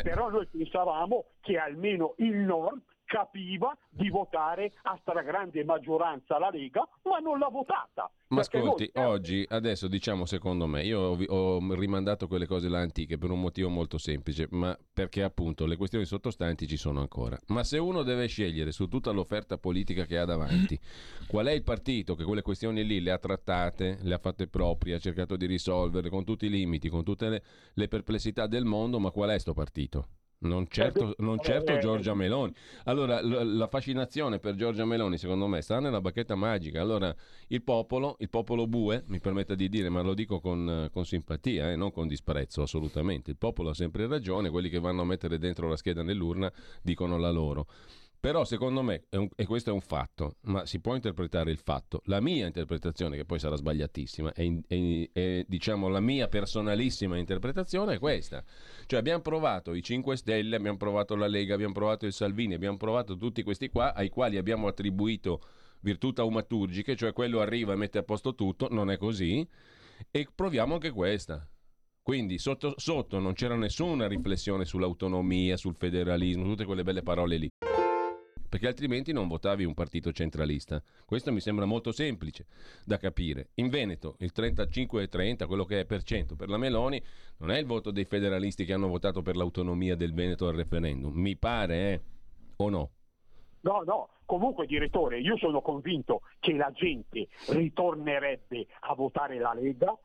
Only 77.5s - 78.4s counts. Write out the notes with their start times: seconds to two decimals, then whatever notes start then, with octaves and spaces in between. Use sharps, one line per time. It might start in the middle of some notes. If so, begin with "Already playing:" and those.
77.62 A#4
77.66 C5
77.70 A4
77.74 A5
77.78 F4